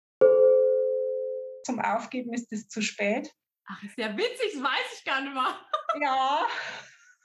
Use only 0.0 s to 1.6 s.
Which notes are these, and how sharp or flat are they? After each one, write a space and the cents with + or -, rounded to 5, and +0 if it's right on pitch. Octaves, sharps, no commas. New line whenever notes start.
A4 -35 C5 -20